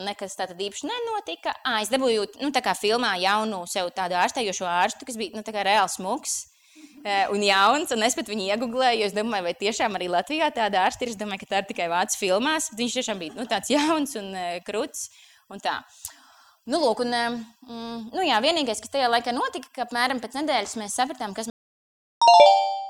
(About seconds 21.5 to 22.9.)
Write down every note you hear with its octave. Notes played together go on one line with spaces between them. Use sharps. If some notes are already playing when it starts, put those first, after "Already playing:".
A#5
F5
A5
D5
G5